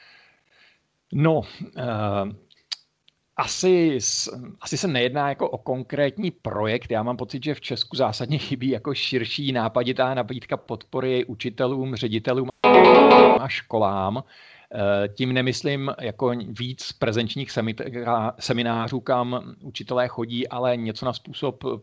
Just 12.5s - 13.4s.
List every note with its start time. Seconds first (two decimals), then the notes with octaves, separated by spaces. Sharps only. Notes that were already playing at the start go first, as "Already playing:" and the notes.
12.64 G#3 B3
12.74 F#3 A3
12.85 G#3 B3
12.95 A3 C#4
13.10 G#3 B3
13.18 A3